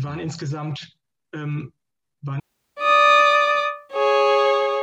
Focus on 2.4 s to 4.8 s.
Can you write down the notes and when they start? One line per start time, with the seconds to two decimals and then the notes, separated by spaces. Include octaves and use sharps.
2.80 D5 D#6
3.93 G#4 C#5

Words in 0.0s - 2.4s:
waren insgesamt ähm, waren